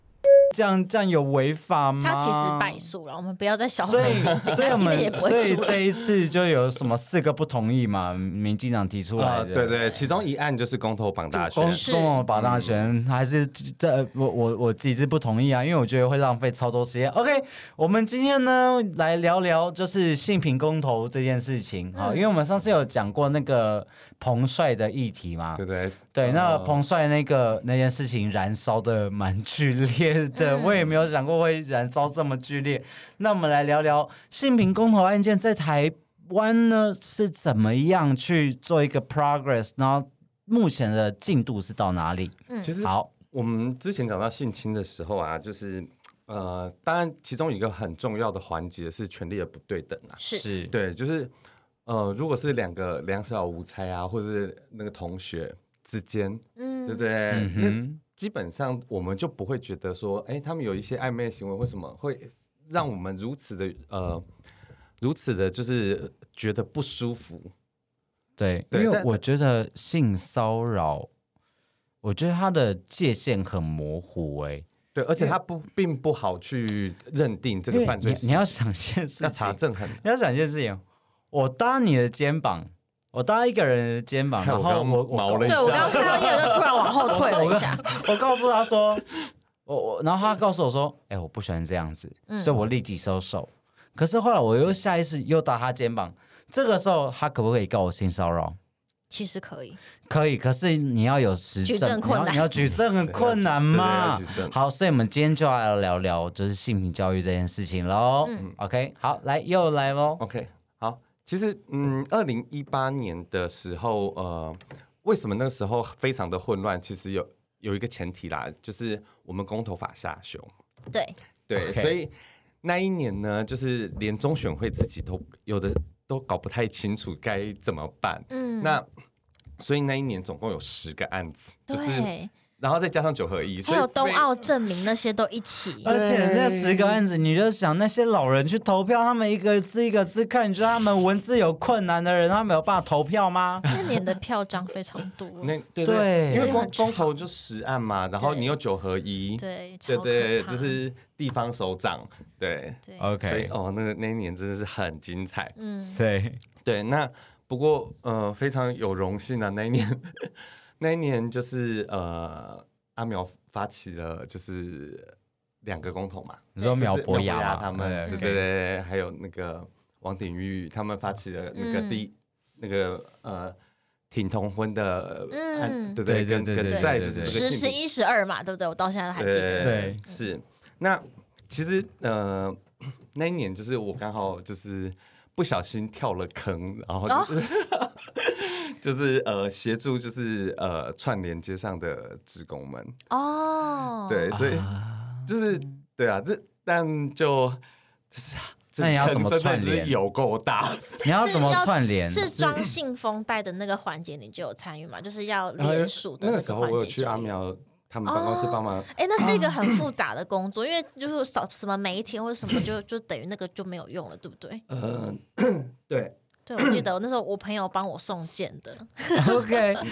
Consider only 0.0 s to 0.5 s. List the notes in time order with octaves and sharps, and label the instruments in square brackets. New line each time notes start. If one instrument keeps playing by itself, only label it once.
[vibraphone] C#5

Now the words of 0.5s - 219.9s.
这样这样有违法吗？他其实败诉了，我们不要再小所以所以我他基本也们所以这一次就有什么四个不同意嘛，民进党提出来对对，其中一案就是公投榜大选。公，是公共保大选还是这我我我自己是不同意啊，因为我觉得会浪费超多时间。OK，我们今天呢来聊聊就是性平公投这件事情好，嗯因为我们上次有讲过那个彭帅的议题嘛，对不对对，那呃彭帅那个那件事情燃烧的蛮剧烈的，嗯。我也没有想过会燃烧这么剧烈。那我们来聊聊性平公投案件在台 湾呢是怎么样去做一个 progress，然后 目前的进度是到哪里？嗯。其实好，我们之前讲到性侵的时候啊，就是呃，当然其中一个很重要的环节是权力的不对等啊，是。对，就是呃，如果是两个两小无猜啊，或者是那个同学之间，嗯。对不对？嗯那，基本上我们就不会觉得说，哎，他们有一些暧昧行为，为什么会让我们如此的呃，如此的，就是觉得不舒服？对，因为我觉得性骚扰，我觉得它的界限很模糊、欸，对，而且他不并不好去认定这个犯罪，你你要想一件事情，要查证很。你要想一件事情，我搭你的肩膀，我搭一个人的肩膀， 然后我对毛了一下我刚刚看到就突然往后退了一下。我告诉他说，我我，然后他告诉我说，哎、我不喜欢这样子，嗯所以我立即收手。可是后来我又下意识又搭他肩膀，这个时候他可不可以告我性骚扰？其实可以，可以，可是你要有实举证，证困难你要你要举证很困难嘛。好，所以我们今天就要来聊聊就是性平教育这件事情喽。嗯 OK，好，来又来喽。OK，好，其实嗯，二零一八年的时候，呃，为什么那个时候非常的混乱？其实有有一个前提啦，就是我们公投法下修，对，对所以那一年呢，就是连中选会自己都有的都搞不太清楚该怎么办。嗯，那所以那一年总共有十个案子，就是对，然后再加上九合一，所以还有冬非奥证明那些都一起。而且那十个案子，你就想那些老人去投票，他们一个字一个字看，你知道他们文字有困难的人，他们有办法投票吗？那年的票章非常多，那对对因为公很吵公投就十案嘛，然后你有九合一，对，超对对，就是地方首长，对，对，所以 OK，哦，那个那一年真的是很精彩。嗯，对，对，那不过呃，非常有荣幸啊，那一年那一年就是呃，阿苗发起了就是两个公投嘛，你说苗就是博雅他们，对对对对，还有那个王鼎玉他们发起了那个嗯第、那个呃。挺同婚的，嗯案对对，跟对对对对跟再就是十十一十二嘛，对不对？我到现在还记得。对是。那其实呃，那一年就是我刚好就是不小心跳了坑，然后哦就是、呃协助就是呃串联街上的职工们，哦，对，所以就是对啊，这但就就是这那你要怎么串联有够大，你要怎么串联？是装信封袋的那个环节，你就有参与嘛？就是要联署的那个时候环节。我有去阿。苗他们办公室帮忙。哎，那是一个很 复杂的工作，因为就是少什么每一天或者什么就就等于那个就没有用了，对不对？呃，对，对，我记得我那时候我朋友帮我送件的，OK，